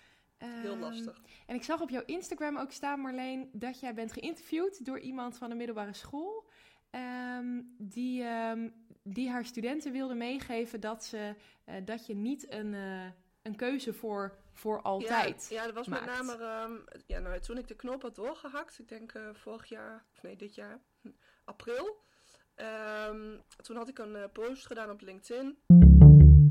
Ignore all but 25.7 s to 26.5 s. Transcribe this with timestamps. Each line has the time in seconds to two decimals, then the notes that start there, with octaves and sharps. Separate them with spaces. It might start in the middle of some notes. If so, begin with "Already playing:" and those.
Already playing: F3
25.82 C#2
26.01 D3
26.20 D2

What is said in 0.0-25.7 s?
Heel Ehm, lastig. En ik zag op jouw Instagram ook staan, Marleen... dat jij bent geïnterviewd door iemand van de middelbare school... ehm, die, ehm, die haar studenten wilde meegeven dat, ze, eh, dat je niet een, eh, een keuze voor, voor altijd... Ja, ja dat was maakt. met name ehm, ja, nou, toen ik de knop had doorgehakt. Ik denk vorig jaar, of nee, dit jaar, hm, april. Ehm, toen had ik een eh, post gedaan op LinkedIn.